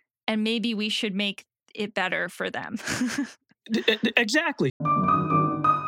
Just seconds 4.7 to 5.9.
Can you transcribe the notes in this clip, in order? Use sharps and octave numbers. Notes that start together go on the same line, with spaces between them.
D3
D6
F#2
D6
G#1 D#6
G#1 D6
D3
D#6